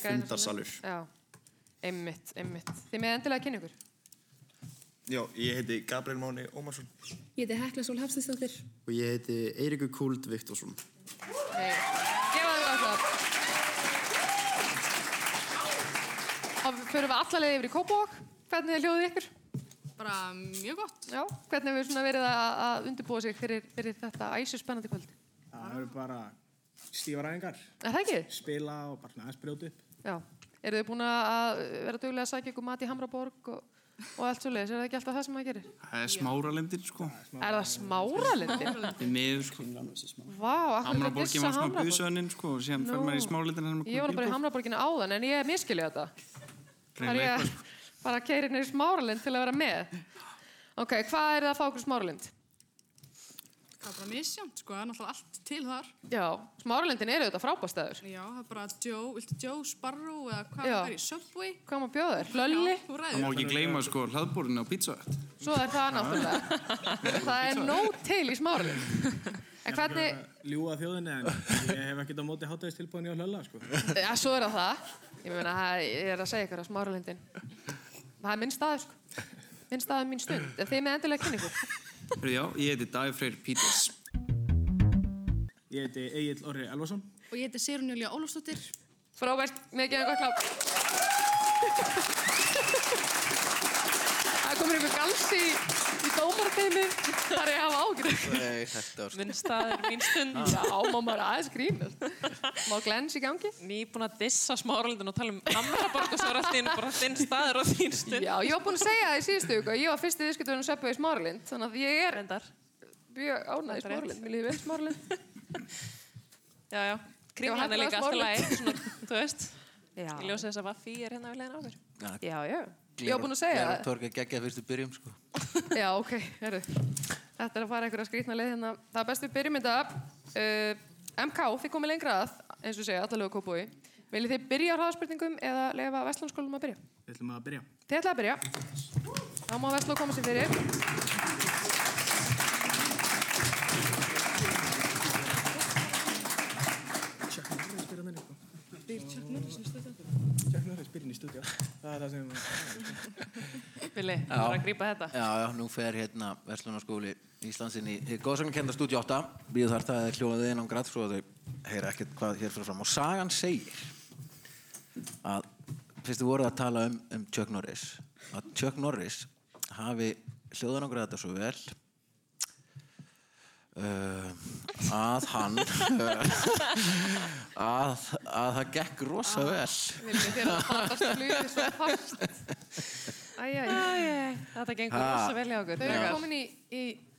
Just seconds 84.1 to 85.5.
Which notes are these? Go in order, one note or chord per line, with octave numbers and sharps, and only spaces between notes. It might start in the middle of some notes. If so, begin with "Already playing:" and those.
B3
A#2
E2
F#3
G#2
G3
G3
A1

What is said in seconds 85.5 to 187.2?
Ég heiti Egil Orri Elvason. Og ég heiti Sirun Júlia Ólafsdóttir. Frábært, mikið en gott kláp. Það komur einhver galsi í, í dómarteimi. Það er ég að hafa ágjörð. Nei, þetta var sko. Minn staður, mín stund. Já, má maður aðeins grínast. Má glens í gangi. Nýbúin að dissa smáralindin og tala um og er í einu bara þinn staður og þín stund. Já, ég var búin að segja það í síðustu viku. að Ég var fyrsti viðskiptöðun Söpbu í Smáralind. Þannig að ég er Reyndar. Mjög í rétt. Smáralind. Mér líði vel Smáralind. Já, já. Kringlan er líka alltaf læg, svona, þú veist. Já. Ég ljósi þess að Vaffi er hérna við leiðin á okkur. Já, já. Ég var búin að segja það. Torga geggja fyrstu byrjum, sko. Já, ok, herru. Þetta er að fara einhverja skrýtna leið hérna. Það er best við byrjum þetta. Uh, MK, þið komið lengra að, eins og segja, allavega kópúi. Viljið þið byrja á hraðaspurningum eða lefa Vestlandskólum að byrja? Við ætlum að byrja. Þið ætlaði að byrja. Þá má Vestló koma sér fyrir. Býr Chuck Norris í stöðu. Chuck Norris byrja í stúdíu. Það er það sem... Vili, þú voru að grípa þetta. Já, já, nú fer hérna Verslunarskóli Íslandsin í góðsagnarkenda stúdíu 8 Býðu þar það er hljóðaðið inn á græð svo að þau heyra ekkert hvað hér fyrir fram og sagan segir að fyrst þið voruð að tala um, um Chuck Norris að Chuck Norris hafi hljóðan á græð þetta svo vel uh, að hann að, að það gekk rosa vel Viljið þér að fatast flugið svo fast. Æjæj. Þetta gengur Ha. rosa vel hjá okkur. Þau eru komin í, í